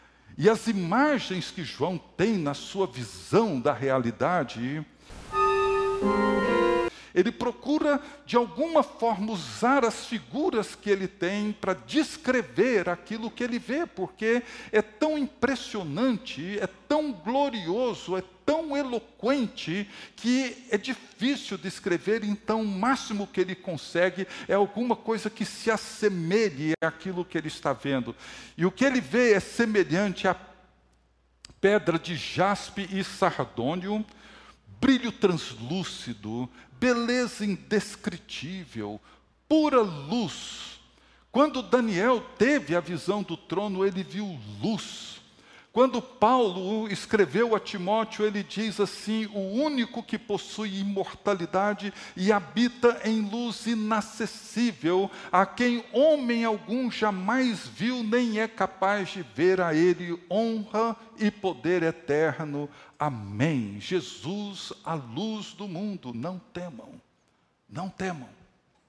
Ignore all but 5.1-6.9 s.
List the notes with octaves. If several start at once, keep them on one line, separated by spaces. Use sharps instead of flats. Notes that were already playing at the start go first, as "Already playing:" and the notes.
G4 A5 D#6
G3 G#3 C4 A#4 C6
A#3 F4 B4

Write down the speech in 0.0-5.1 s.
e as imagens que João tem na sua visão da realidade,